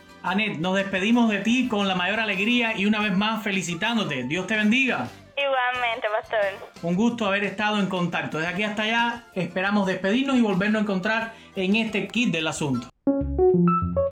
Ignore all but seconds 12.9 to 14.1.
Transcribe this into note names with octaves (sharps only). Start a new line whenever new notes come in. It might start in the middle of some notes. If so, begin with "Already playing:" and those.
C#4
C#2
F#4
F3
E6
F2
C#5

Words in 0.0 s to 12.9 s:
Anet, nos despedimos de ti con la mayor alegría y una vez más felicitándote. Dios te bendiga. Igualmente, pastor. Un gusto haber estado en contacto. Desde aquí hasta allá esperamos despedirnos y volvernos a encontrar en este kit del asunto.